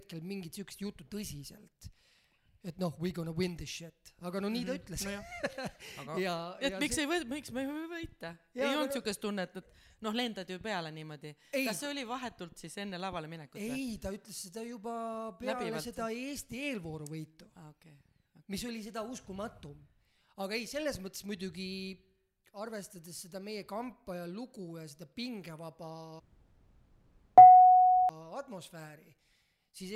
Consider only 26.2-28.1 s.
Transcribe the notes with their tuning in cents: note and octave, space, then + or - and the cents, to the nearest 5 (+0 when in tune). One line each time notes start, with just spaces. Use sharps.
F#5 -10